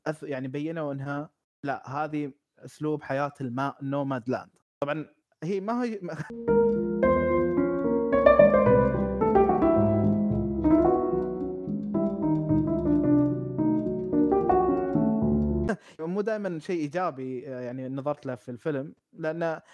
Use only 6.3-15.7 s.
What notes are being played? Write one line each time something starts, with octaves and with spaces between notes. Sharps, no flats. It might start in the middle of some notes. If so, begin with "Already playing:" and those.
Already playing: A#3
G#3 A#4
F3
E2 C5
F3
C#4
A#3
C4 C#5
D5
G#3 D5
C5
C2 B4
G3
A3 A4
G4
F#3 F#4
E4
G#2
G#3
C#2
E3
D#4
E4
F4
B3 F#4
F#3
C#4
G#3
G3 E4
D#3 D#4
C#2 D#4
E4
F3
D4
C3 D4
F#3
A3 D#4
F#3
A#3 D4
G4
F3
F#4
C#4
A3
D2
F3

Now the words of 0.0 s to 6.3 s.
يعني بينوا إنها لا هذه أسلوب حياة الماء نوماد لاند طبعا هي ما هي